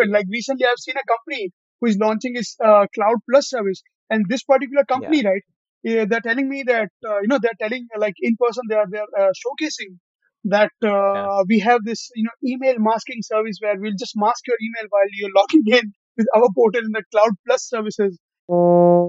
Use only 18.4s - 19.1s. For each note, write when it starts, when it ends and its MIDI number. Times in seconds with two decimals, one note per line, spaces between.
18.51 19.04 53